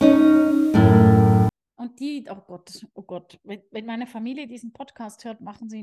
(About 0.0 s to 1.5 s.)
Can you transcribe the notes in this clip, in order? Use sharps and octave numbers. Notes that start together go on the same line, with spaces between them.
C#4 D#4
F#2 A2